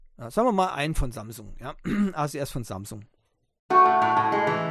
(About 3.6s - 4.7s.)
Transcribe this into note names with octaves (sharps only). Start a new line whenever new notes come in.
A3 F#4
A2
A2
A2
G#3
E3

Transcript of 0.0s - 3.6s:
Ja, sagen wir mal einen von Samsung, ja. RCS von Samsung.